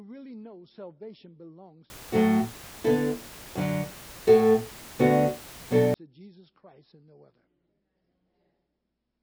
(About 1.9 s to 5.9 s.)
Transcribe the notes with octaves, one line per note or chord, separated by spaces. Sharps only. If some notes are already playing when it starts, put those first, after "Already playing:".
A2 F#3 A3 F#4
D3 B3 E4 A4
F#2 D3 F#3
A2 A3 F#4 A4
D2 D3 B3 D4 F#4
B2 F#3 D4 A4